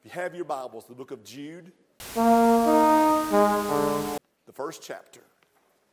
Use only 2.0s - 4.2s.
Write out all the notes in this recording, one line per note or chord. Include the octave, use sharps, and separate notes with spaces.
A#3
D#4
G#3
D3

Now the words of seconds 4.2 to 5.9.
the first chapter.